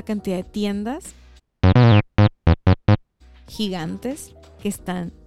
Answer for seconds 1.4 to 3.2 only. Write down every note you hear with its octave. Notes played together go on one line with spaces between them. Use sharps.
F#2
B2
A#2
G#2
G#2
E2
F#2
G#2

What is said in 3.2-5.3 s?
gigantes que están